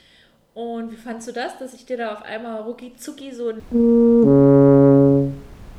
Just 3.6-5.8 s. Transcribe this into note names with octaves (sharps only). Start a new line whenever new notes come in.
A#3
C#3